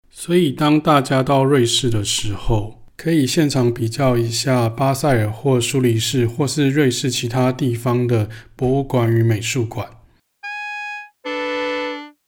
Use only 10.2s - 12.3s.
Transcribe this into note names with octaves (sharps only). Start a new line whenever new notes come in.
G#5
D4 A4 B4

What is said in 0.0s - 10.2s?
所以当大家到瑞士的时候，可以现场比较一下巴塞尔或苏黎世或是瑞士其他地方的博物馆与美术馆。